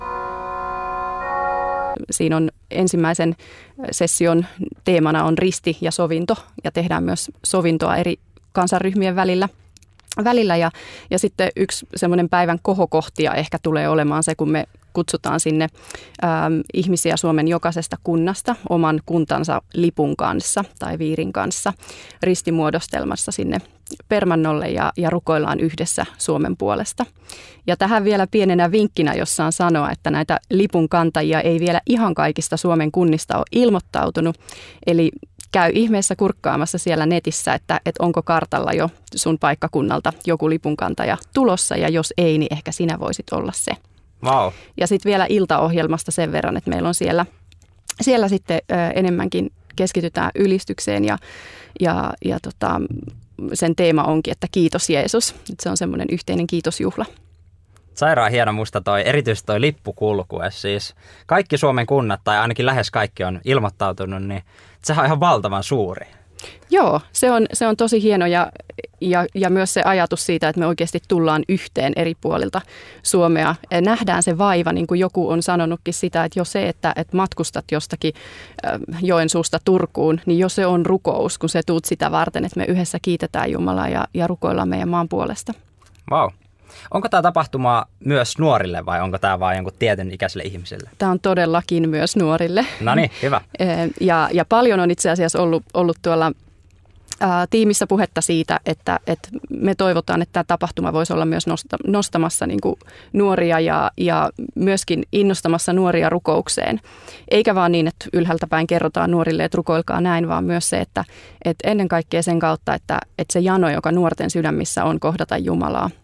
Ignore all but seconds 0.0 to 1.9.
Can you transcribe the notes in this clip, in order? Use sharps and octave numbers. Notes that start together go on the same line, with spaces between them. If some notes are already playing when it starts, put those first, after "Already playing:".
Already playing: F#3 B3 F4 B4
F5
F#3 C#4 F#4 D#5
A#4
B4
A#4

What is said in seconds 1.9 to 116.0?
siinä on ensimmäisen session teemana on risti ja sovinto ja tehdään myös sovintoa eri kansanryhmien välillä– välillä. Ja, ja sitten yksi semmoinen päivän kohokohtia ehkä tulee olemaan se, kun me kutsutaan sinne ähm, ihmisiä Suomen jokaisesta kunnasta oman kuntansa lipun kanssa tai viirin kanssa ristimuodostelmassa sinne permannolle ja, ja rukoillaan yhdessä Suomen puolesta. Ja tähän vielä pienenä vinkkinä, jos saan sanoa, että näitä lipun kantajia ei vielä ihan kaikista Suomen kunnista ole ilmoittautunut. Eli käy ihmeessä kurkkaamassa siellä netissä, että, että onko kartalla jo sun paikkakunnalta joku lipunkantaja tulossa ja jos ei, niin ehkä sinä voisit olla se. Wow. Ja sitten vielä iltaohjelmasta sen verran, että meillä on siellä, siellä sitten enemmänkin keskitytään ylistykseen ja, ja, ja tota, sen teema onkin, että kiitos Jeesus. Se on semmoinen yhteinen kiitosjuhla. Sairaan hieno musta toi, erityisesti toi lippukulku. Siis kaikki Suomen kunnat, tai ainakin lähes kaikki on ilmoittautunut, niin sehän on ihan valtavan suuri. Joo, se on, se on tosi hieno ja, ja, ja myös se ajatus siitä, että me oikeasti tullaan yhteen eri puolilta Suomea. Nähdään se vaiva, niin kuin joku on sanonutkin sitä, että jo se, että, että matkustat jostakin Joensuusta Turkuun, niin jo se on rukous, kun se tuut sitä varten, että me yhdessä kiitetään Jumalaa ja, ja rukoillaan meidän maan puolesta. Wow. Onko tämä tapahtuma myös nuorille vai onko tämä vain jonkun tietyn ikäisille ihmisille? Tämä on todellakin myös nuorille. No niin, hyvä. ja, ja paljon on itse asiassa ollut, ollut tuolla tiimissä puhetta siitä, että, että me toivotaan, että tämä tapahtuma voisi olla myös nosta, nostamassa niin kuin nuoria ja, ja myöskin innostamassa nuoria rukoukseen. Eikä vaan niin, että ylhäältä päin kerrotaan nuorille, että rukoilkaa näin, vaan myös se, että, että ennen kaikkea sen kautta, että, että se jano, joka nuorten sydämissä on kohdata Jumalaa,